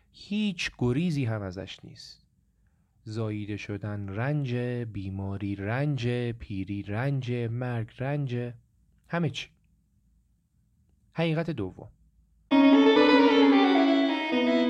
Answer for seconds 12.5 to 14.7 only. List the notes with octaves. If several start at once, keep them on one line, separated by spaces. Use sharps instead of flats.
C#4 D#4
D#4
A4
A4
D4 B4
C#4 B4
A#4
C#4 A4
G#4
G4
F#4
E4
E4
D#4
B3 D#4
E4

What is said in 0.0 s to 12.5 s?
هیچ گریزی هم ازش نیست. زاییده شدن رنج بیماری رنج پیری رنج مرگ رنج همه چی. حقیقت دوم.